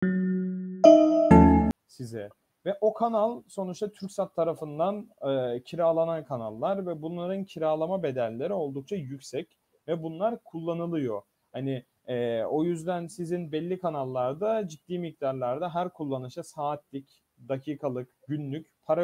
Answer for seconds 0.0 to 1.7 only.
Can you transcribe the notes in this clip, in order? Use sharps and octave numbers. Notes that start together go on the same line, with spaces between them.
F#3
D#4 D#5 E5
D#2 F3 A3 C#4 G#5 A5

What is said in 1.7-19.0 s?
size. Ve o kanal sonuçta TürkSat tarafından e, kiralanan kanallar ve bunların kiralama bedelleri oldukça yüksek ve bunlar kullanılıyor. Hani e, o yüzden sizin belli kanallarda ciddi miktarlarda her kullanışa saatlik, dakikalık, günlük para